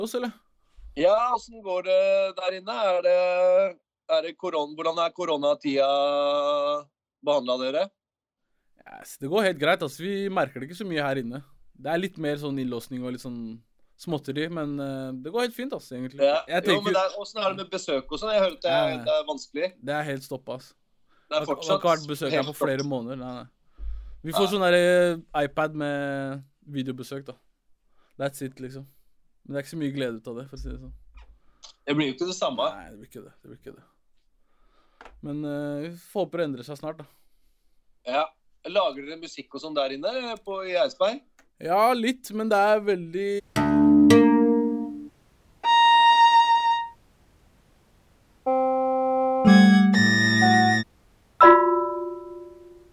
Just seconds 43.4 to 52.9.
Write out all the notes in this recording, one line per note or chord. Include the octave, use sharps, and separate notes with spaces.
D2
A#3
A#5
C4
G3 A3 F#5 G#6
A2 A6 A#6
F#4
F4 F#4 D5 B5 E6